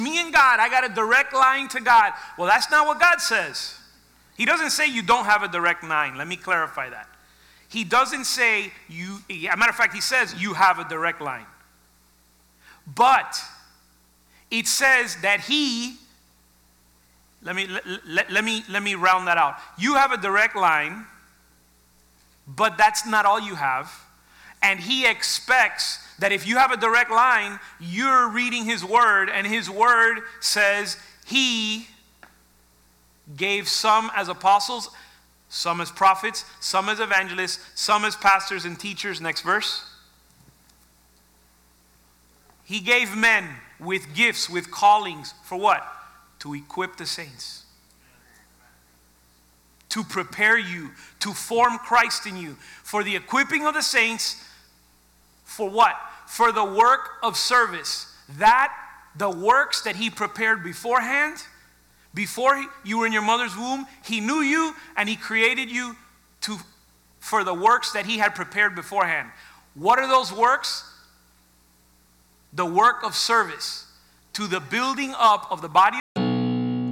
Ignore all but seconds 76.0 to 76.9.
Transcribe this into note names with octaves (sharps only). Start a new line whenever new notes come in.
B1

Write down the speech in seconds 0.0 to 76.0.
me and God. I got a direct line to God. Well, that's not what God says. He doesn't say you don't have a direct line. Let me clarify that. He doesn't say you, a matter of fact, he says you have a direct line. But it says that he let me let, let, let, me let me round that out you have a direct line but that's not all you have and he expects that if you have a direct line you're reading his word and his word says he gave some as apostles some as prophets some as evangelists some as pastors and teachers next verse he gave men with gifts, with callings. For what? To equip the saints. To prepare you, to form Christ in you. For the equipping of the saints, for what? For the work of service. That, the works that He prepared beforehand, before you were in your mother's womb, He knew you and He created you to, for the works that He had prepared beforehand. What are those works? the work of service to the building up of the body